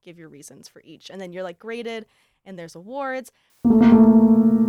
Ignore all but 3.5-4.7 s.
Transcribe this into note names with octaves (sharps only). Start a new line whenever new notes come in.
A#3
A3
A#3
A3